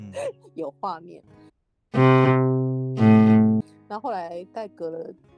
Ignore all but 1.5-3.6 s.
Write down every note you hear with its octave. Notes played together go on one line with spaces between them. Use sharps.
C3
A2